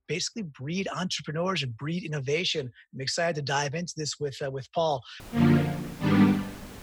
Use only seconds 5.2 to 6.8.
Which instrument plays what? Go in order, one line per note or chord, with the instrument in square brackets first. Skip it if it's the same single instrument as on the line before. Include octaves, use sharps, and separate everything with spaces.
[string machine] F#2 D3 F3 A#3
G#2 D#3 G3 B3 D4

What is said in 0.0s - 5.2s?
basically breed entrepreneurs and breed innovation. I'm excited to dive into this with, uh, with Paul.